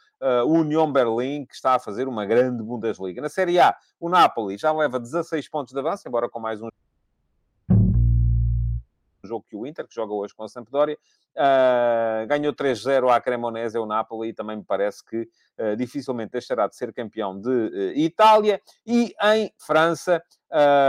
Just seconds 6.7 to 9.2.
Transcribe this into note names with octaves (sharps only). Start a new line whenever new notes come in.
G#1 A2 F#3
A#1